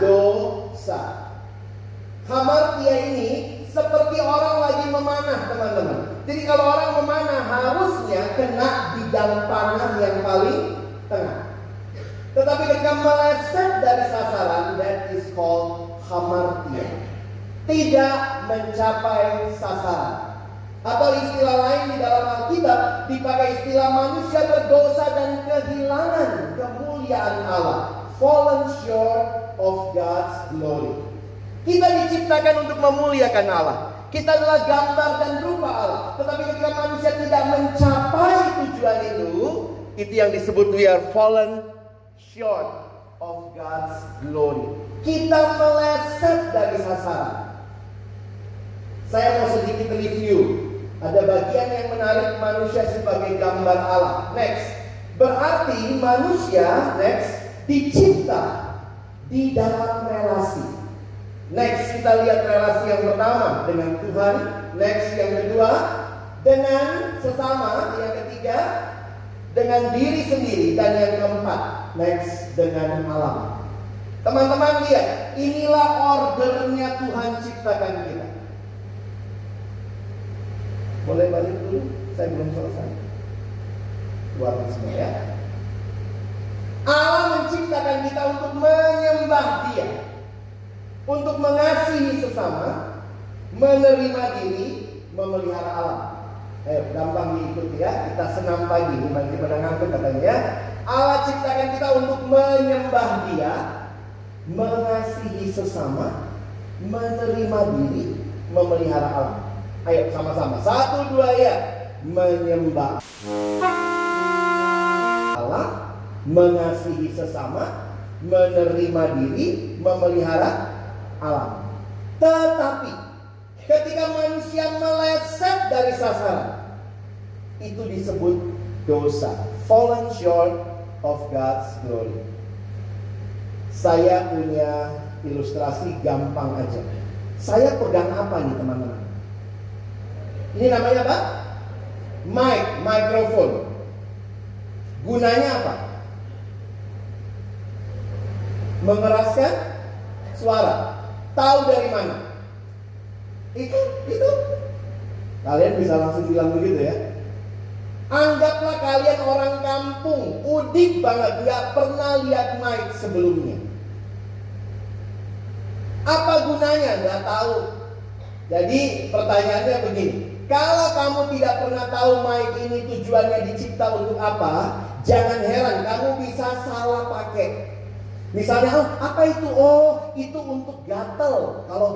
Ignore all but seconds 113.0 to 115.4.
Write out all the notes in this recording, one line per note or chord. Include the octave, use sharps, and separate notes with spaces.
G#2
F#4
G#2 F4
F#3
F#3
A#3